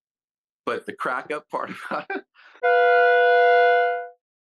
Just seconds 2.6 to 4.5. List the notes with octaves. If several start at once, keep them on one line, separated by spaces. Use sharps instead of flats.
B4 F5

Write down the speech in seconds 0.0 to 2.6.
But the crack up part about it,